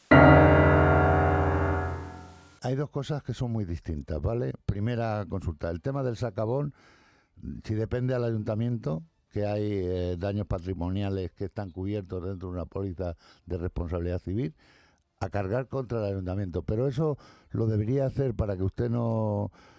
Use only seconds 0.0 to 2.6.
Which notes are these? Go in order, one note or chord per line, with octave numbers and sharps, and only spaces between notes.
F1 D2 C#4 D#4 F6 B6